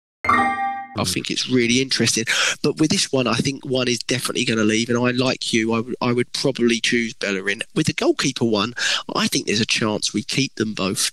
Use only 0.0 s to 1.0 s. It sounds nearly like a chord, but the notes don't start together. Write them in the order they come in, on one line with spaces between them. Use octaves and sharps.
C7 D6 A#6 G5